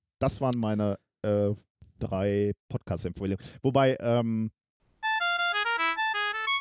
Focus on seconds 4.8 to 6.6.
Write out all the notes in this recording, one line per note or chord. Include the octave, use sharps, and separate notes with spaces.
A5
F5
F5
G#4
A#4
E4
A5
G#4
A4
C#6